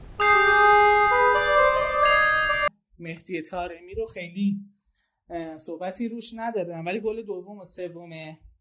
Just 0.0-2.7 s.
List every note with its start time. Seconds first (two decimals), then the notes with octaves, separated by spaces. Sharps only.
0.20 G#4 D#6 G6 C7
0.34 G4
0.47 G#4
1.11 B4
1.35 D5
1.57 C5
1.76 D#5
1.81 D5
2.03 D#5 G#6 C7 F7
2.49 D5